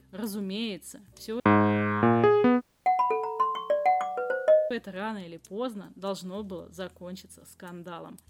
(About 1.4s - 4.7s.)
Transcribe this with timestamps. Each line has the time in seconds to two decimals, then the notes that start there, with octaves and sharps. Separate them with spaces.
1.45 G#2
2.03 A#2
2.24 G#4
2.44 B3
2.86 F#5
2.99 B5
3.10 A4
3.23 A#5
3.40 C6
3.55 C#6
3.70 D5
3.86 F#5
4.01 D6
4.17 B4
4.30 C5
4.48 D#5